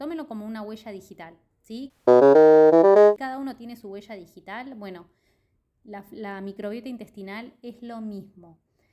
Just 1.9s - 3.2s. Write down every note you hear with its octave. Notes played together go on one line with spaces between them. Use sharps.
B2
C#3
D#3
E3
G3
G#3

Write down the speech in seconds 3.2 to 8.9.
Cada uno tiene su huella digital. Bueno, la, microbiota intestinal es lo mismo.